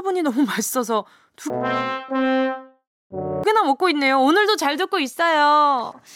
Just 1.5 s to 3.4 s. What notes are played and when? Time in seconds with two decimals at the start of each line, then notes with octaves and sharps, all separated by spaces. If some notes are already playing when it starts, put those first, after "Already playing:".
Already playing: B2 A3
1.61 C4
2.11 C4
3.12 F#2 D3 F#3